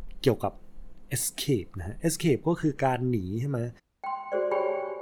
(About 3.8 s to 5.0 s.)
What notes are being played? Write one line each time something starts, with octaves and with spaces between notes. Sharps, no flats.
G5 C6
F#4 G#4 C5 D5
G4 G#4 C#5 G5 G#5 B5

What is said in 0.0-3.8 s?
เกี่ยวกับ escape นะฮะ escape ก็คือการหนีใช่ไหม